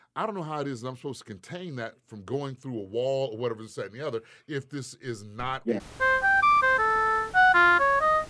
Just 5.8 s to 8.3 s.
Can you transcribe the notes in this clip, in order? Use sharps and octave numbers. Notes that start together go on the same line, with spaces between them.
C5
G5
D6
C5
A4
F#5
F4
C#5
D#5